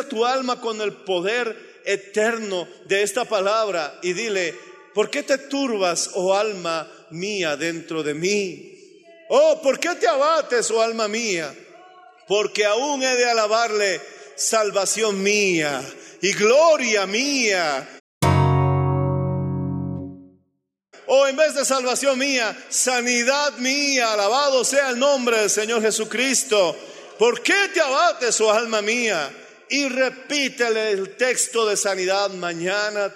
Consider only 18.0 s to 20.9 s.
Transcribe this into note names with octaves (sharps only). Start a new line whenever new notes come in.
F#2 C#3 F#3 C#4 D#4 C#5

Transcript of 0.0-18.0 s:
a tu alma con el poder eterno de esta palabra y dile, ¿por qué te turbas, oh alma mía, dentro de mí? Oh, ¿por qué te abates, oh alma mía? Porque aún he de alabarle salvación mía y gloria mía